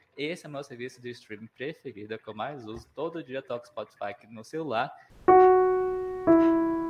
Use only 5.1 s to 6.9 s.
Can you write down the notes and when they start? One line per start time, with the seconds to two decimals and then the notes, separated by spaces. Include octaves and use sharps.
5.28 F#4
6.27 E4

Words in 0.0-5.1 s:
esse é o meu serviço de streaming preferido, é que eu mais uso. Todo dia toco Spotify aqui no celular.